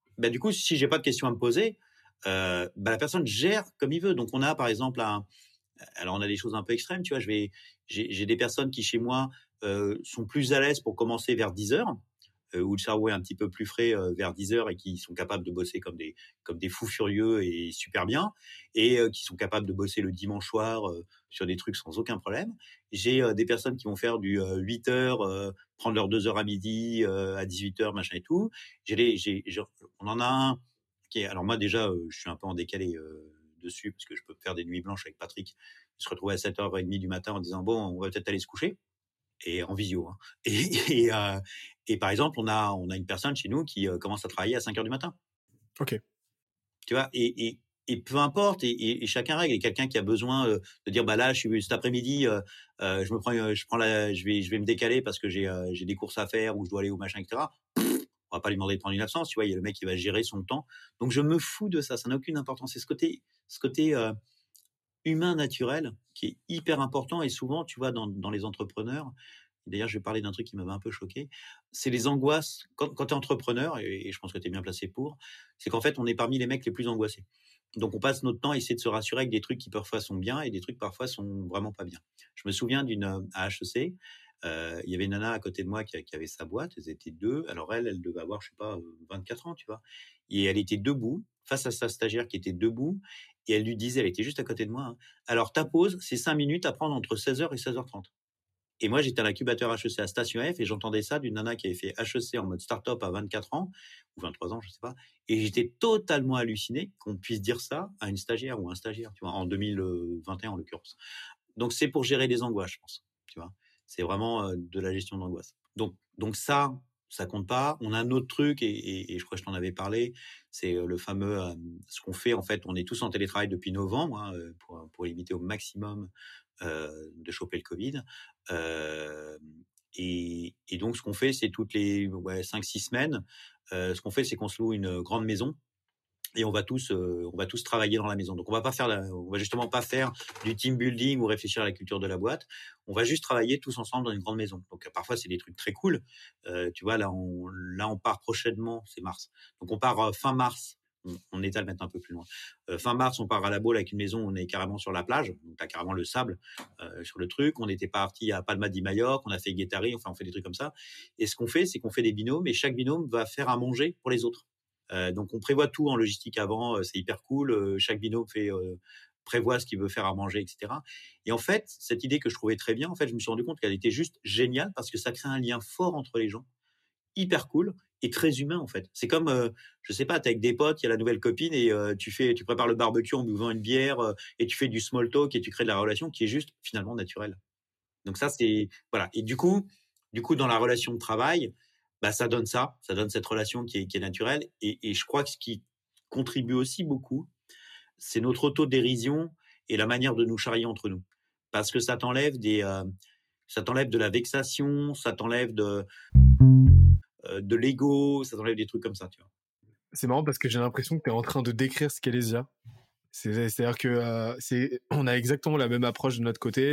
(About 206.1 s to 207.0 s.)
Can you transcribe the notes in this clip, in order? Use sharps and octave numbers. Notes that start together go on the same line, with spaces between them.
C2
C3
F1